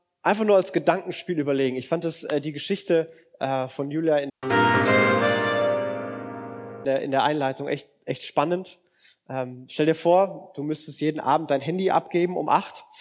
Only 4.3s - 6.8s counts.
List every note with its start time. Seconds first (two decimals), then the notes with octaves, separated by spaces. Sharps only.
4.43 C3
4.50 G2 A#2 A#4
4.74 G#2 C3
4.86 G#3 C5
4.98 G3 A#3
5.21 D5